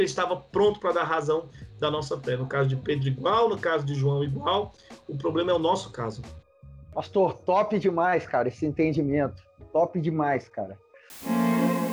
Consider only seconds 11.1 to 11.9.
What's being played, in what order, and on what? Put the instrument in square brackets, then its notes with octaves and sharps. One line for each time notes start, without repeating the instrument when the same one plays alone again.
[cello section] F3 A3 A#3 C#4 C5